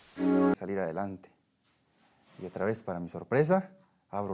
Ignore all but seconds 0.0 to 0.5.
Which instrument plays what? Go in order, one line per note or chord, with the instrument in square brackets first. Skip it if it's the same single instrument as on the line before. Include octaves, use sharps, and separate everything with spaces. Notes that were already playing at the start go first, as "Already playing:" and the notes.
[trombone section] F#2 F#3 D#4 G#4 [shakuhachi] C#4